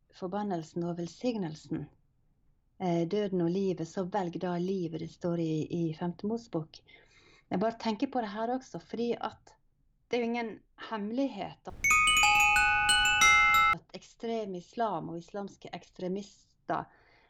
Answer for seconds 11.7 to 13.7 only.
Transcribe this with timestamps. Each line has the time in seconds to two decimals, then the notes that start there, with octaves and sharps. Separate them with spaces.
11.84 C#7
11.90 D#6 D#7
12.07 F#7
12.17 D#7
12.23 G#5 E7
12.35 E7
12.40 D#7
12.56 F#6 E7
12.89 F#6 F#7
13.05 E7
13.21 E6 C7
13.54 E6